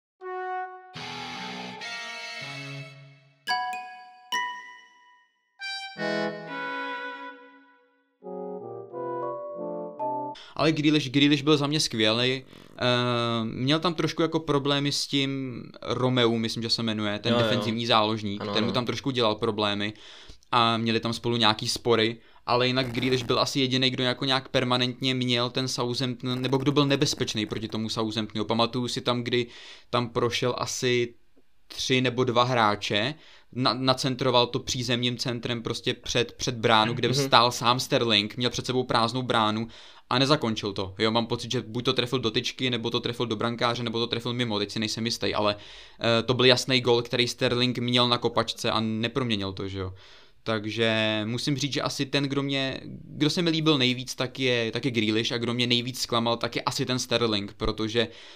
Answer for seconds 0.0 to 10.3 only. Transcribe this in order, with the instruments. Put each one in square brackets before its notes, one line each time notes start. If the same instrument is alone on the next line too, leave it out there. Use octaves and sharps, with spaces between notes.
[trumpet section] F#4
[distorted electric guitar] E2 B2 [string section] G#4 A4 G5
[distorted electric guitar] B1
[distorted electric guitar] A#4 F5 [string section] E5 E6 C#7
[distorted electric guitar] C#3
[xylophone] F#5 B5 G#6 F#7
D#7
B5 A#6 B6
[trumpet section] G5
[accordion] E3 G#3 [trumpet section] A3 F#4
[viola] C#4 B4
[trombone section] F#3 C4 G#4
A#2 G4
C3 F4 B4
[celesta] D5 C#6
[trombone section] F3 A3 D4
[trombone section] C3 D4 [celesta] D#5 A5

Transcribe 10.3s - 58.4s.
Ale Grealish, Grealish byl za mě skvělý. Uh, měl tam trošku jako problémy s tím Romeu, myslím, že se jmenuje, ten jo, defenzivní jo. záložník, ano, ten mu tam trošku dělal problémy a měli tam spolu nějaký spory, ale jinak Grealish byl asi jediný, kdo jako nějak permanentně měl ten Southampton, nebo kdo byl nebezpečný proti tomu Southamptonu. Pamatuju si tam, kdy tam prošel asi tři nebo dva hráče na, nacentroval to přízemním centrem prostě před, před bránu, kde mm-hmm. stál sám Sterling, měl před sebou prázdnou bránu a nezakončil to. Jo, mám pocit, že buď to trefil do tyčky, nebo to trefil do brankáře, nebo to trefil mimo, teď si nejsem jistý, ale uh, to byl jasný gol, který Sterling měl na kopačce a neproměnil to, že jo. Takže musím říct, že asi ten, kdo mě, kdo se mi líbil nejvíc, tak je, tak je Grealish a kdo mě nejvíc zklamal, tak je asi ten Sterling, protože